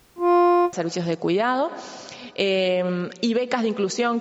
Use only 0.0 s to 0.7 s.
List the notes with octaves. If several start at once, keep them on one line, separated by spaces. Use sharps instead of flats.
F4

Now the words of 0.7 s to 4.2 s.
servicios de cuidado. Eh, y becas de inclusión,